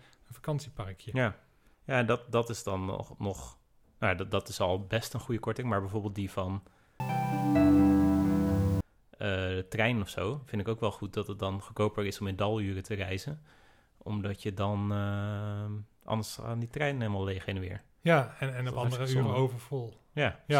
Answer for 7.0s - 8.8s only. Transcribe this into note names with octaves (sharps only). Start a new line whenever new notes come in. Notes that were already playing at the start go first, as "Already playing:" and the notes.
Already playing: C3 G3 A5
E3 G5
D4
E2 E5
G3
E3
E2
G2